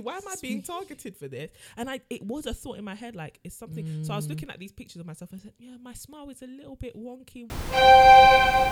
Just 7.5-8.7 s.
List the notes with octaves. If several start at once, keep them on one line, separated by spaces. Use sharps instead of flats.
C5 G5